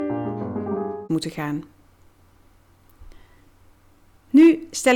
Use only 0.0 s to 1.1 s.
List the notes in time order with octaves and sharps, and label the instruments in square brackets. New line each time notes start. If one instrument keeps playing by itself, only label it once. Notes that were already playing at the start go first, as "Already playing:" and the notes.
Already playing: [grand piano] D4 G4
[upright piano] A#2
G#3
G1
G#3
[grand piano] G4
[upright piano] G2
[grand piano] G#4